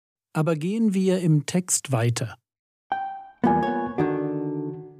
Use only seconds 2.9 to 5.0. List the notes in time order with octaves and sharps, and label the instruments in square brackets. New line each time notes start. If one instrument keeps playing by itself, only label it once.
[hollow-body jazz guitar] G5
[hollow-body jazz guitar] E2 G3 B3 [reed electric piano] A#3 F4 G#5
[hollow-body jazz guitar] B3 C#5
[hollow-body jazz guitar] D3 D#3 D4 [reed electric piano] F#4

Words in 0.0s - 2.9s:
Aber gehen wir im Text weiter.